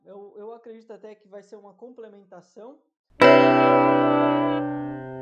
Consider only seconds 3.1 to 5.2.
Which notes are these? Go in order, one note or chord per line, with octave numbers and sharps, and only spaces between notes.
C3 D4 E4 B4 C#5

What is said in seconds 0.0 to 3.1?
Eu, eu acredito até que vai ser uma complementação.